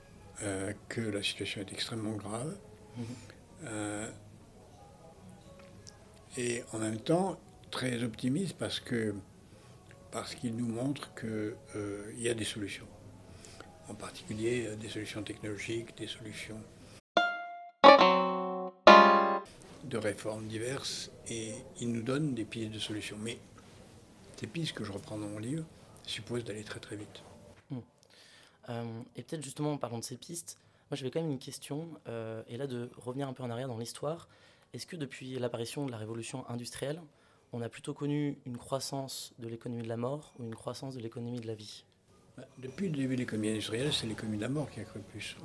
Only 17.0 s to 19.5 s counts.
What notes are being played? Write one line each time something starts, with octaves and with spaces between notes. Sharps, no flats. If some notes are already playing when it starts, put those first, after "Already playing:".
F5
C#4 C#5 D5
F#3 C4
G3 G#3 C#4 F4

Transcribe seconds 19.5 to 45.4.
de réformes diverses, et il nous donne des pistes de solutions. Mais ces pistes que je reprends dans mon livre supposent d'aller très très vite. Hmm. Euh, et peut-être justement en parlant de ces pistes, moi j'avais quand même une question, et là de revenir un peu en arrière dans l'histoire. Est-ce que depuis l'apparition de la révolution industrielle, on a plutôt connu une croissance de l'économie de la mort ou une croissance de l'économie de la vie bah, Depuis le début de l'économie industrielle, c'est l'économie de la mort qui a cru plus.